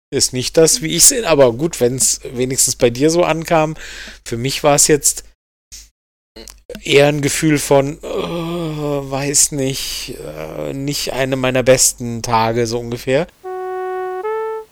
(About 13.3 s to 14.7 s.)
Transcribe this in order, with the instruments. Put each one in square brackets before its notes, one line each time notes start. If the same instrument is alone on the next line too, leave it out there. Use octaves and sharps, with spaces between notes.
[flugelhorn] F#4
A4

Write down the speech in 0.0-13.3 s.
Ist nicht das, wie ich sehe, aber gut, wenn es wenigstens bei dir so ankam. Für mich war es jetzt eher ein Gefühl von, oh, weiß nicht, äh, nicht eine meiner besten Tage, so ungefähr.